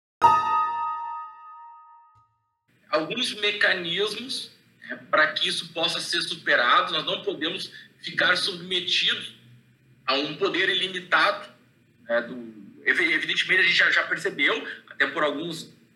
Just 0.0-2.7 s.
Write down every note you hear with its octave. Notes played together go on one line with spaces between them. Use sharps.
A5 A#5 D#6